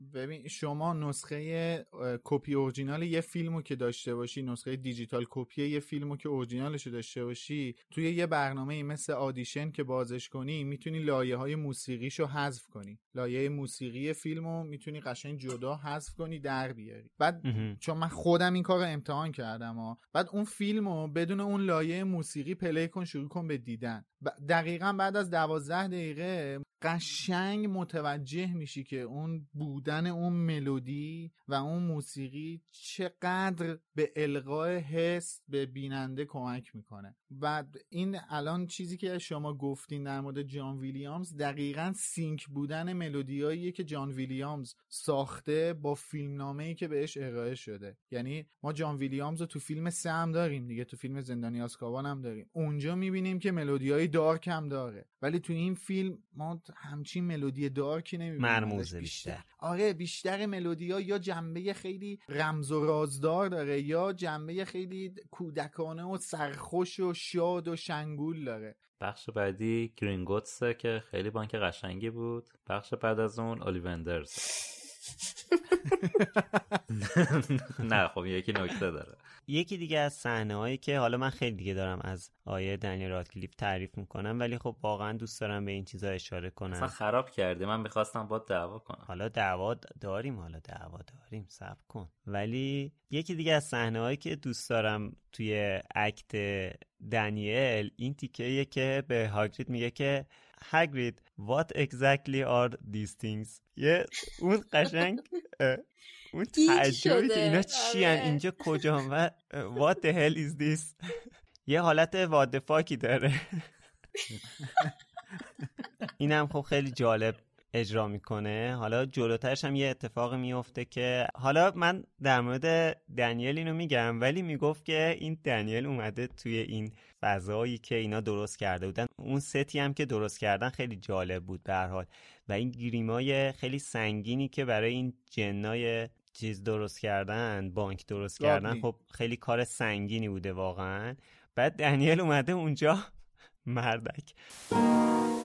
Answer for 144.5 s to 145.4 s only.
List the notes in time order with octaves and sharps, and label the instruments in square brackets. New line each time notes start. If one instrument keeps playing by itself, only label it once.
[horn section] B2 D#3 [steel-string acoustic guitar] A#3 A#4